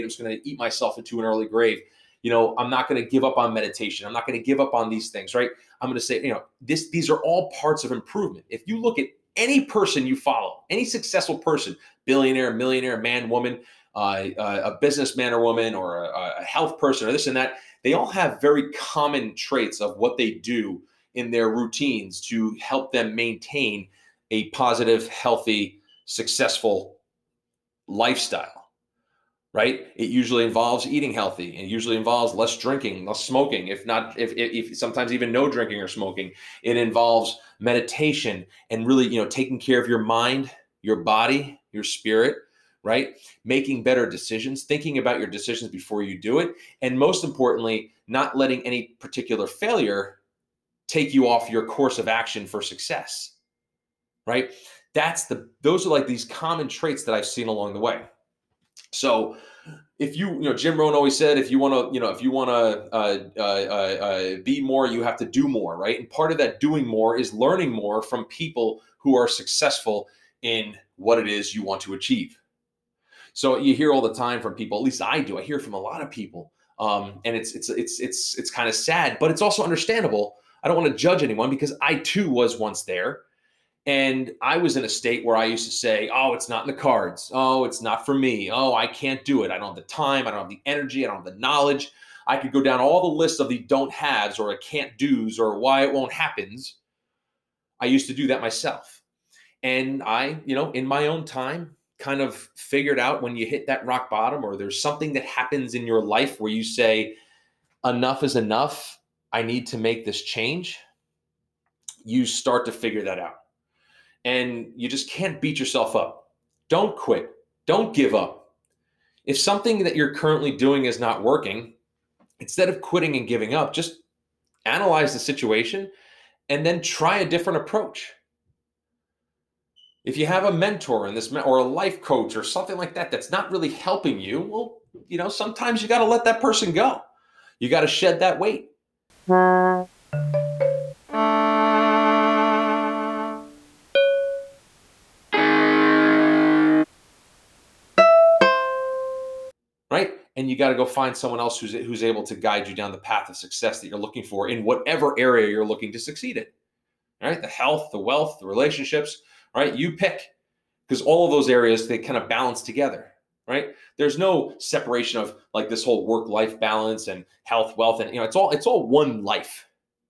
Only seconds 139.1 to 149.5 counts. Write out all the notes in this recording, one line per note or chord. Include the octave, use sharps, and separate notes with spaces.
F#3
D3
D5
C5 C#5
A3 D4
C#5
D#3 G#4
E5
C5